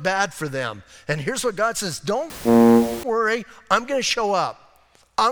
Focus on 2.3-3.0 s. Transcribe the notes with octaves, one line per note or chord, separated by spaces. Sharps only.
A#2